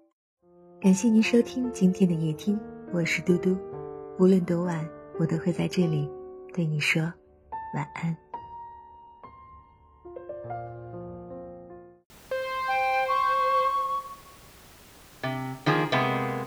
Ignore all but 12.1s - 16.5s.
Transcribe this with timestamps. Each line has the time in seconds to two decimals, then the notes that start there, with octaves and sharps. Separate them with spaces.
12.31 C5
12.68 G5
13.08 C#6
15.23 C3
15.66 D#3 F3 A#3 G#4
15.92 C3 G#3 A#3 B3